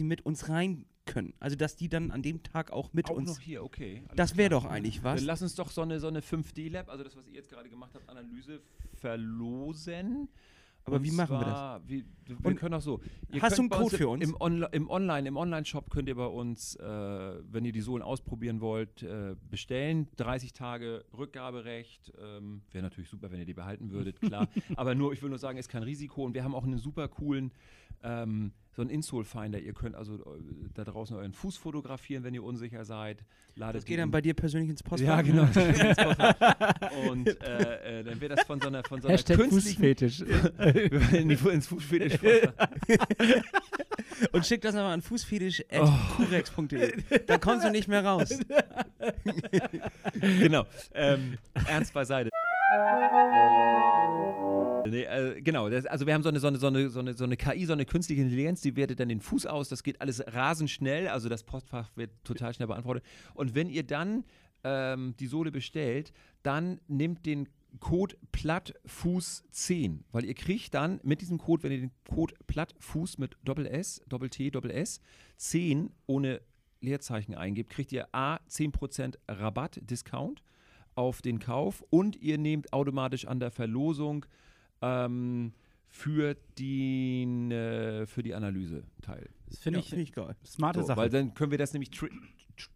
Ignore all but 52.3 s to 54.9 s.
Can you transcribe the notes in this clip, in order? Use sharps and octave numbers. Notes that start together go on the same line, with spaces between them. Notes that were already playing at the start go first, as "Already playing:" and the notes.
E5
F5
F#5
G5
G#3 F#5 G#5
G5 A5
B3
A5
G#5 A#5
B3 A5
G#5 A#5
A#2 G#5 A#5
A#2
A3
E3
G2
G2
B2